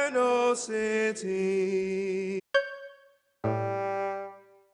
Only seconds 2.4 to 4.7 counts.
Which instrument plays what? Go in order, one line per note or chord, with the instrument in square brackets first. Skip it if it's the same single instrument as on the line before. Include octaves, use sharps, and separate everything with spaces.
[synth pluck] C#5 G6
[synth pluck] A2 [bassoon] G3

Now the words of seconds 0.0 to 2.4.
city,